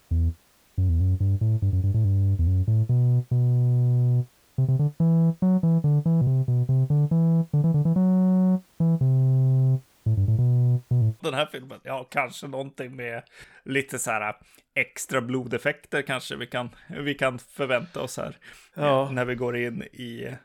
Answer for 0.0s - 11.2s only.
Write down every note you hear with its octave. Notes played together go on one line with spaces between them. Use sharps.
E2
F#2
E2
F#2
G2
A2
G2
F#2
G2
A2
G2
E2
F#2
A2
B2
B2
C3
C3
D3
E3
F#3
E3
D3
E3
B2
C3
B2
C3
D3
E3
D3
E3
D3
E3
F#3
E3
C3
A2
G2
A2
B2
B2
A2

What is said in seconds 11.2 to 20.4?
den här filmen. Ja, kanske någonting med lite så här extra blodeffekter kanske vi kan, vi kan förvänta oss här. Ja. Eh, när vi går in i